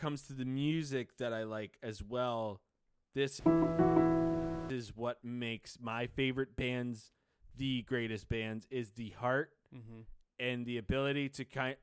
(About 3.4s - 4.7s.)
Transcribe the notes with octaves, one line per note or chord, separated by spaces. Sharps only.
E3 E4
E4
E3 F#4
E4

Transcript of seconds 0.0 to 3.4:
comes to the music that I like as well, this